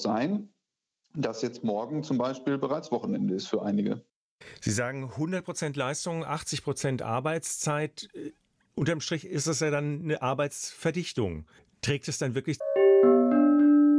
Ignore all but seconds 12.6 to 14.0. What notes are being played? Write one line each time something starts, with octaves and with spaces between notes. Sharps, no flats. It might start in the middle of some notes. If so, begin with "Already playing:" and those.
Already playing: C#5 D#5
G4
B3
D4
D4